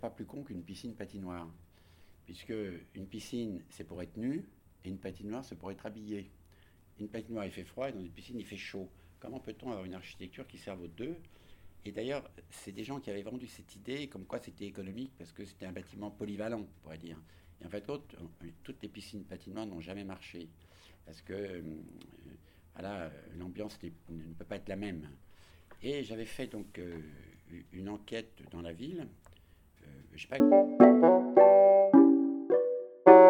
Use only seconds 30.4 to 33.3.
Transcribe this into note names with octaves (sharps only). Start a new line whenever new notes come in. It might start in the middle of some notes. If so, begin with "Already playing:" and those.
Already playing: B3 D4 A4 C#5
G3
G3 B3 F#4 A4 E5
E3
F#3
G3 F#4 B4 D5 A5
C#4 E4 G4
F#4 B4 D5
F#3 E4 G4 D5 F#5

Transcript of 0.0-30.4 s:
pas plus con qu'une piscine patinoire, puisque une piscine, c'est pour être nu, et une patinoire, c'est pour être habillé. Une patinoire, il fait froid, et dans une piscine, il fait chaud. Comment peut-on avoir une architecture qui serve aux deux? Et d'ailleurs, c'est des gens qui avaient vendu cette idée comme quoi c'était économique parce que c'était un bâtiment polyvalent, on pourrait dire. Et en fait, toutes les piscines patinoires n'ont jamais marché parce que euh, voilà, l'ambiance ne peut pas être la même. Et j'avais fait donc euh, une enquête dans la ville. Euh, je n'ai pas